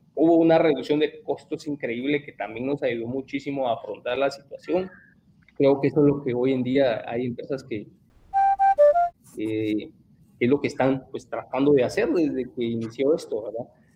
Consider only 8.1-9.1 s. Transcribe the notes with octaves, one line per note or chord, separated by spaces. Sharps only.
G5
G5
D5
F5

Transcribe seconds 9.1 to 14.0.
es lo que están pues tratando de hacer desde que inició esto, ¿verdad?